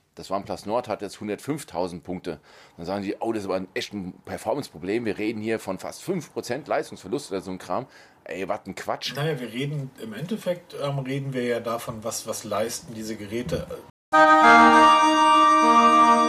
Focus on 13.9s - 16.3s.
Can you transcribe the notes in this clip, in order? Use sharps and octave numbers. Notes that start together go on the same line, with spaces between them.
D#4 D#5 G5
D#4 D#5 G5
A#3 F5 G#5
D#4 G5 A#5
D#4 A#5 D6
D#4
D#4
D#4
D#4
D#4
A#3
D#4
A#3
D#4